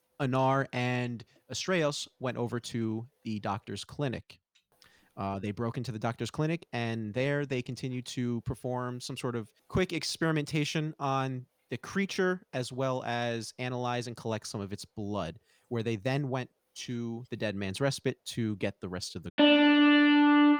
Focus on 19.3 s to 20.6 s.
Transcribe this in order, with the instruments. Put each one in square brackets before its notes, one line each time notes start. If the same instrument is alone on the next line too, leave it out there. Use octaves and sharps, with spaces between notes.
[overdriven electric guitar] D4